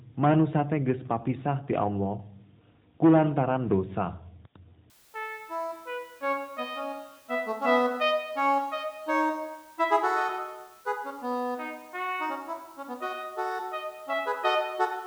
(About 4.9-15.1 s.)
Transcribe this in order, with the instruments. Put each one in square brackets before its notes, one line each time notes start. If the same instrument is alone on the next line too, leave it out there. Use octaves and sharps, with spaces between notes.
[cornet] A4
[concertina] E4
[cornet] B4
[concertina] C#4 [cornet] C#5
[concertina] B3 [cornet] D#5
[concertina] C#4
[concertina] B3 [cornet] E5
[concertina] A3
C#4
[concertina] B3 [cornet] E5
[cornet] D#5
[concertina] C#4 [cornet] C#5
[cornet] D#5
[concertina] D#4 [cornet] C#5
[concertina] E4 [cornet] E5
[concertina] E4 G#4
F#4 A4
[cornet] D#5
[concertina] G#4 B4
C#4
B3
[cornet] D#4
F#4
[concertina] D#4
C#4
E4
C#4
B3
[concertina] F#4 [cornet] D#5
[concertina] F#4 A4
[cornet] D#5
[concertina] C#4 [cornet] E5
[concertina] G#4 B4
[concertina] F#4 A4 [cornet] D#5
[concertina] F#4 A4